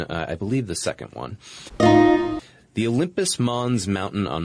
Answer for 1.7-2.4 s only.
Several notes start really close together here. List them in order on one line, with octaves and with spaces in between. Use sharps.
D#5 F4 D#4